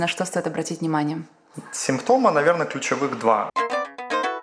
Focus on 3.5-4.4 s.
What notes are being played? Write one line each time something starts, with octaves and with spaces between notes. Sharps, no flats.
A#3 F#4 E5 C6
B3 C4 D5
C#3
B3
A#3 D#4 A#4 C5
E4 F#4 A4 B4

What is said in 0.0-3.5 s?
На что стоит обратить внимание? Симптома, наверное, ключевых два.